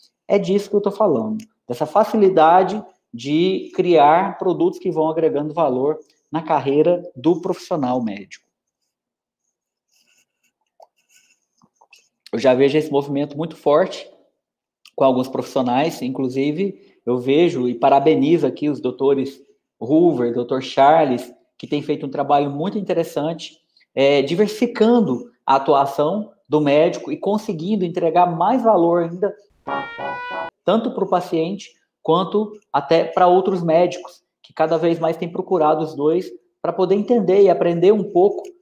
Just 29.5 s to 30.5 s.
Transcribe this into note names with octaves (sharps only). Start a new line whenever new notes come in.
C#2 C#3 G3 C#4 A#4
C#2 C#3 G3 C#4 B4
F#3 C#4 E4